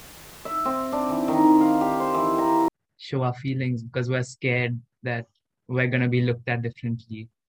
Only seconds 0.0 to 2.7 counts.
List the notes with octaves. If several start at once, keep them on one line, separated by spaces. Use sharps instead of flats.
E5
C4
D4
E3
D#3
F5
G4
C5
E3
A#5